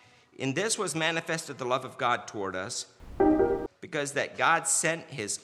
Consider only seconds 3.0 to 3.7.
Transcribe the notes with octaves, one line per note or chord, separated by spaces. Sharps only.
D#4 G4
G4 A#4